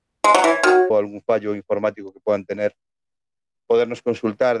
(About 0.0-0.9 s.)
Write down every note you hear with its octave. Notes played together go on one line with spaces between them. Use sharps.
G#3
F#3
E3 C#5
D#3 F#4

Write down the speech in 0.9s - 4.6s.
o algún fallo informático que puedan tener, podernos consultar